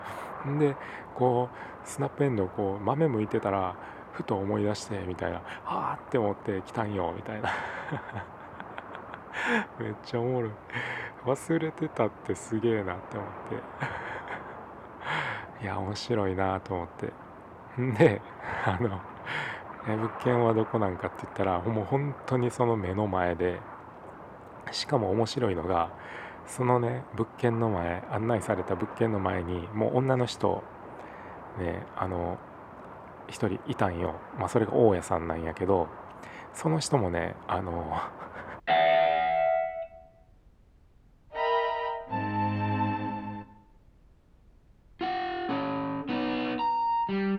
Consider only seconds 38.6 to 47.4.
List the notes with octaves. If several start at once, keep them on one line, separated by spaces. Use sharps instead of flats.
E5 F#5
A#4 D#5 E5 G5 A#5 B5
G#2 C4 A5
F4 F#5
C#4 A4
B3 D#4
A#5
G3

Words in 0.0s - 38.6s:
でこうスナップエンドこう豆むいてたらふと思い出してみたいな「はあ」って思って来たんよみたいな。めっちゃおもろい。忘れてたってすげえなって思って。いや面白いなと思って。んであの物件はどこなんかって言ったらもう本当にその目の前で。しかも面白いのがそのね物件の前案内された物件の前にもう女の人ねあの 1人いたんよ、まあ、それが大家さんなんやけど その人もねあの